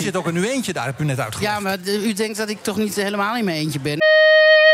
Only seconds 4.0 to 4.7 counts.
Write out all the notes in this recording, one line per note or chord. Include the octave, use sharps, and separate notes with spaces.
D#5